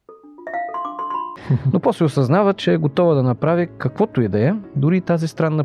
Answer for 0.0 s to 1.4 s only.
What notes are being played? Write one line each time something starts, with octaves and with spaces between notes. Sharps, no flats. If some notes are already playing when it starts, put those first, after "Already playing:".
A4
D4
F4
E5
E4 F5
A4
C6
D4 D6
A4 C6
C6
F4 B5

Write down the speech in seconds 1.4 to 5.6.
Но после осъзнава, че е готова да направи каквото и да е, дори тази странна